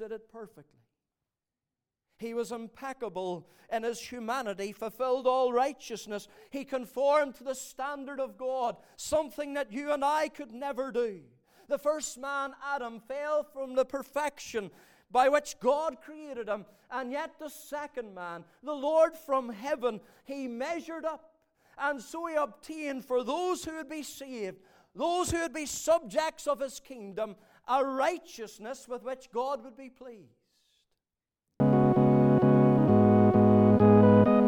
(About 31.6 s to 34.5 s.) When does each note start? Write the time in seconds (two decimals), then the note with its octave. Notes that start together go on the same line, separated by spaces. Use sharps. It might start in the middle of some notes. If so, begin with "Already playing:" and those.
Already playing: C#3 G#3 B3
31.73 F#4
31.96 C#3 G#3 B3
32.42 C#3 G#3 B3
32.78 D#4
32.88 G#2 G#3 B3 F#4
33.34 G#2 G#3 B3
33.79 G#2 G#3 B3 G#4
34.03 B4
34.25 G#3 B3 D#5